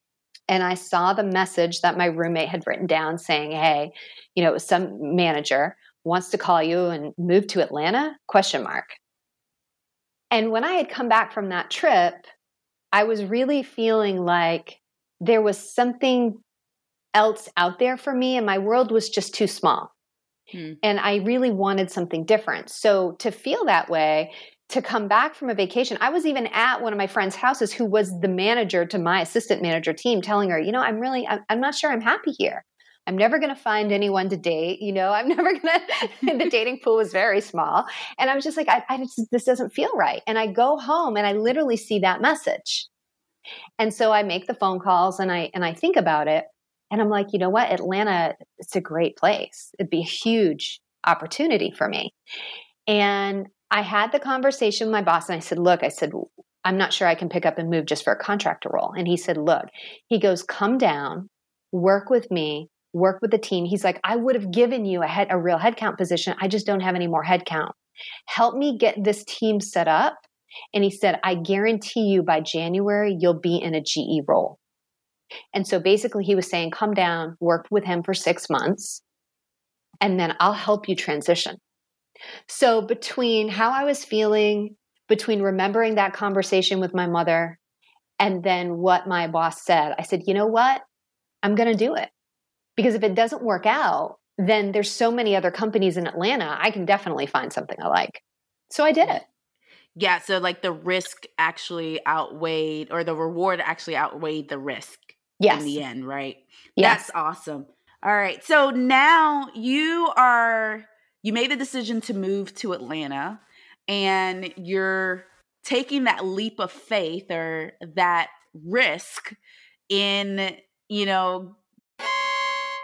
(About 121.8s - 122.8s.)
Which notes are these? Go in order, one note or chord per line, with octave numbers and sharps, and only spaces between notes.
C#5 C6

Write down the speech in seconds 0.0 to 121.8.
and I saw the message that my roommate had written down saying, "Hey, you know, some manager wants to call you and move to Atlanta?" question mark. And when I had come back from that trip, I was really feeling like there was something else out there for me and my world was just too small. Hmm. And I really wanted something different. So to feel that way, to come back from a vacation. I was even at one of my friend's houses who was the manager to my assistant manager team telling her, you know, I'm really, I'm, I'm not sure I'm happy here. I'm never going to find anyone to date. You know, I'm never going to, the dating pool was very small. And I was just like, I, I just, this doesn't feel right. And I go home and I literally see that message. And so I make the phone calls and I, and I think about it. And I'm like, you know what? Atlanta, it's a great place. It'd be a huge opportunity for me. And I had the conversation with my boss and I said, Look, I said, I'm not sure I can pick up and move just for a contractor role. And he said, Look, he goes, Come down, work with me, work with the team. He's like, I would have given you a head, a real headcount position. I just don't have any more headcount. Help me get this team set up And he said, I guarantee you by January, you'll be in a GE role. And so basically, he was saying, come down, work with him for six months, and then I'll help you transition. So between how I was feeling, between remembering that conversation with my mother, and then what my boss said, I said, you know what? I'm going to do it. Because if it doesn't work out, then there's so many other companies in Atlanta. I can definitely find something I like. So I did it. Yeah. So, like, the risk actually outweighed, or the reward actually outweighed the risk yes. in the end, right? Yes. That's awesome. All right. So now you are, you made the decision to move to Atlanta and you're taking that leap of faith or that risk in, you know,